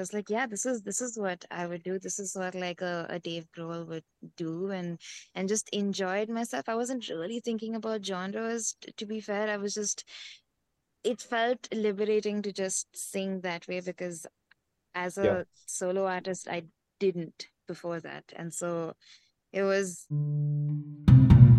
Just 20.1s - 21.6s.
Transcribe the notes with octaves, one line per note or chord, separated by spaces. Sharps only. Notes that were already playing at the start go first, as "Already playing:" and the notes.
Already playing: D3
C3
A#2